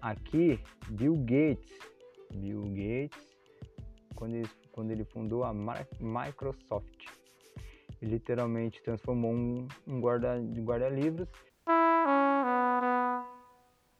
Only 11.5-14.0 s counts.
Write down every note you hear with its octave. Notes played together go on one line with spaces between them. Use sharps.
E4
C#4
B3
B3